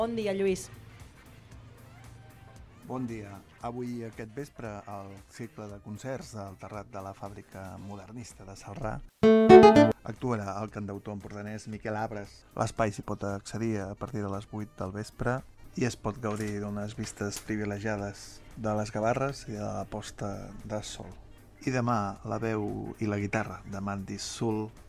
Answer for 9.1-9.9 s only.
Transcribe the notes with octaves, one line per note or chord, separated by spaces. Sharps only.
A3
A3 F#4
G#4
A2 D4